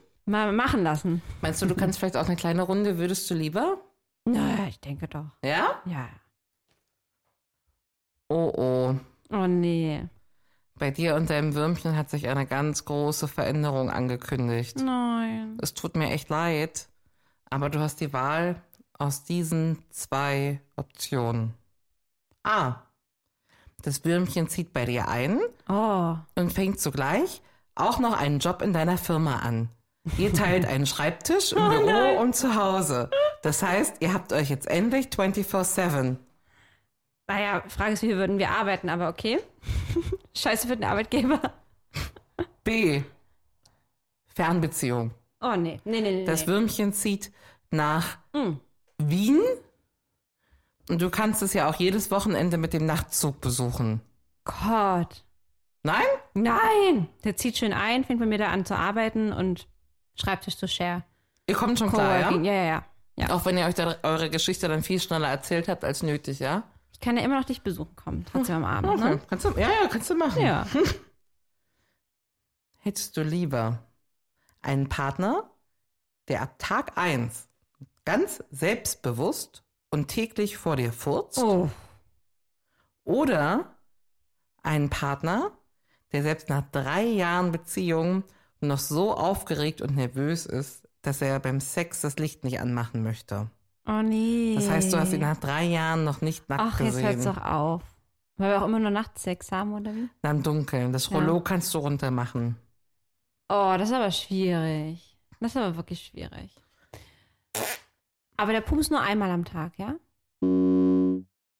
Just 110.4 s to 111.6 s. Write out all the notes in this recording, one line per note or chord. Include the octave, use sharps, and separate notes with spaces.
F#2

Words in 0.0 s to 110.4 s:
mal machen lassen. Meinst du, du kannst vielleicht auch eine kleine Runde, würdest du lieber? Naja, ich denke doch. Ja? Ja. Oh, oh. Oh nee. Bei dir und deinem Würmchen hat sich eine ganz große Veränderung angekündigt. Nein. Es tut mir echt leid, aber du hast die Wahl aus diesen zwei Optionen. A. Das Würmchen zieht bei dir ein Oh. und fängt zugleich auch noch einen Job in deiner Firma an. Ihr teilt einen Schreibtisch im Büro und zu Hause. Das heißt, ihr habt euch jetzt endlich 24-7. Naja, Frage ist, wie würden wir arbeiten, aber okay. Scheiße für den Arbeitgeber. B. Fernbeziehung. Oh nee. Nee, nee, nee. Das. Würmchen zieht nach Mm. Wien und du kannst es ja auch jedes Wochenende mit dem Nachtzug besuchen. Gott. Nein? Nein. Der zieht schön ein, fängt bei mir da an zu arbeiten und Schreibtisch zu share. Ihr kommt schon klar, ja? Ja, ja, ja. ja. Auch wenn ihr euch da eure Geschichte dann viel schneller erzählt habt als nötig, ja? Ich kann ja immer noch dich besuchen kommen, trotzdem am Abend, Okay. ne? Kannst du, ja, ja, kannst du machen. Ja. Hättest du lieber einen Partner, der ab Tag eins ganz selbstbewusst und täglich vor dir furzt? Oh. Oder einen Partner, der selbst nach drei Jahren Beziehung noch so aufgeregt und nervös ist, dass er beim Sex das Licht nicht anmachen möchte. Oh nee. Das heißt, du hast ihn nach drei Jahren noch nicht nackt Ach, jetzt gesehen. hört's doch auf. Weil wir auch immer nur nachts Sex haben, oder wie? Na, Im Dunkeln. Das Ja. Rollo kannst du runter machen. Oh, das ist aber schwierig. Das ist aber wirklich schwierig. Aber der pupst nur einmal am Tag, ja?